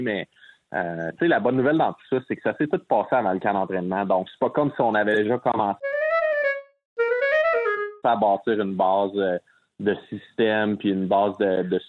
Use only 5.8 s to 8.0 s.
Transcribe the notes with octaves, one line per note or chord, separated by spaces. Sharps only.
C#5
D5
D#5
E5
D#5
D5
C#5
A#4
B4
C#5
D#5
E5
A#4
G#4
G#4